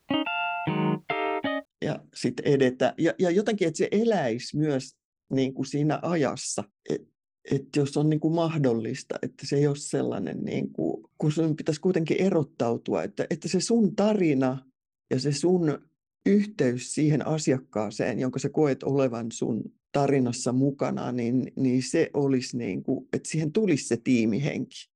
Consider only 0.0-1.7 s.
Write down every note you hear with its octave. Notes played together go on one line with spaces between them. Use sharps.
C#4 D#4
F5 A5
D#3 F#3 G#3
D#4 G4 A4 F5
C#4 D5 D#5 D#6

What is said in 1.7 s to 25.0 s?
ja sitten edetä. Ja, ja jotenkin, että se eläisi myös niin kuin siinä ajassa, että et jos on niin kuin mahdollista, että se ei ole sellainen, niin kuin, kun sun pitäisi kuitenkin erottautua, että, että se sun tarina ja se sun yhteys siihen asiakkaaseen, jonka sä koet olevan sun tarinassa mukana, niin, niin se olisi niin kuin, että siihen tulisi se tiimihenki.